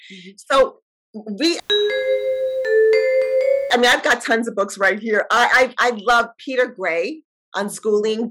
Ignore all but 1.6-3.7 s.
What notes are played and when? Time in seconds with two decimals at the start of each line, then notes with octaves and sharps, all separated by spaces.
1.70 G#4
1.90 C5
2.65 A4
2.93 C5
3.22 C5
3.41 C#5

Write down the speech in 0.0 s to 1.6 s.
mm-hmm. so we